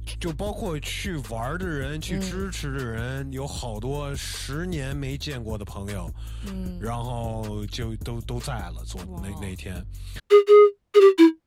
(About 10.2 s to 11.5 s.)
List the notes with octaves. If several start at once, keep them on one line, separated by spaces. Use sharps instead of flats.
G#4
G#4
G#4
G4
E4